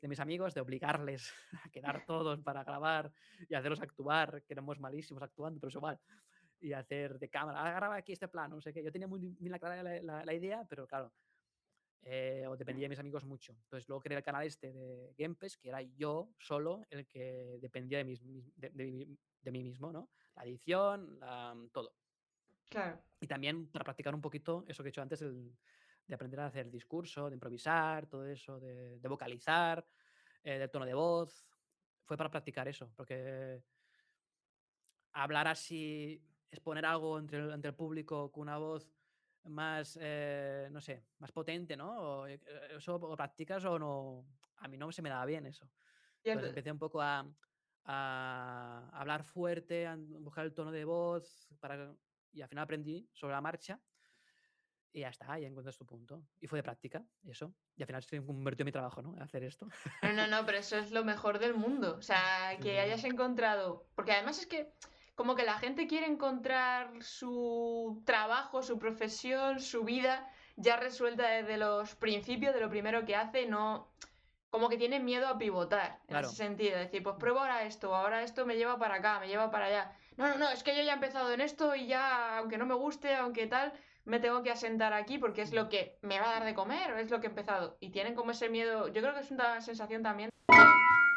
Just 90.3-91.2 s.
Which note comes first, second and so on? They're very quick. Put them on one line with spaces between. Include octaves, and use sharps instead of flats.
B5 C#7 B6 F6 E6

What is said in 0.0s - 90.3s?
de mis amigos, de obligarles a quedar todos para grabar y hacerlos actuar, que éramos malísimos actuando, pero es igual. Y hacer de cámara, ah, graba aquí este plano, no sé qué. Yo tenía muy bien la clara la, la- la idea, pero claro, eh, o dependía de mis amigos mucho. Entonces luego creé el canal este de Gamepass, que era yo solo el que dependía de, mis, de, de mí- de mí mismo, ¿no? La edición, la- todo. Claro. Y también para practicar un poquito eso que he hecho antes, el- de aprender a hacer discurso, de improvisar, todo eso, de, de vocalizar, eh, del tono de voz. Fue para practicar eso, porque hablar así, exponer algo entre el, entre el público con una voz más, eh, no sé, más potente, ¿no? O, eh, ¿Eso o practicas o no? A mí no se me daba bien eso. Entonces empecé un poco a, a hablar fuerte, a buscar el tono de voz, para... y al final aprendí sobre la marcha. Y ya está, ya encuentras tu punto. Y fue de práctica, eso. Y al final se convirtió en mi trabajo, ¿no? Hacer esto. No, no, no, pero eso es lo mejor del mundo. O sea, que hayas encontrado. Porque además es que, como que la gente quiere encontrar su trabajo, su profesión, su vida ya resuelta desde los principios de lo primero que hace, no. Como que tiene miedo a pivotar en Claro. ese sentido. Decir, pues pruebo ahora esto, ahora esto me lleva para acá, me lleva para allá. No, no, no, es que yo ya he empezado en esto y ya, aunque no me guste, aunque tal, me tengo que asentar aquí porque es lo que me va a dar de comer, es lo que he empezado. Y tienen como ese miedo, yo creo que es una sensación también